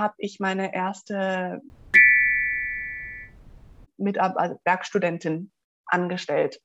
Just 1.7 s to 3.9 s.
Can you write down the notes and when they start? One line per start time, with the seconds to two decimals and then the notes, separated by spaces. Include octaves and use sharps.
1.94 A6 B6 C#7 D7